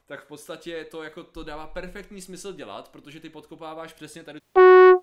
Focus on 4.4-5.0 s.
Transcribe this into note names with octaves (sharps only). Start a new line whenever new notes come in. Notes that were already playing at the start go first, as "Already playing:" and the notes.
F#4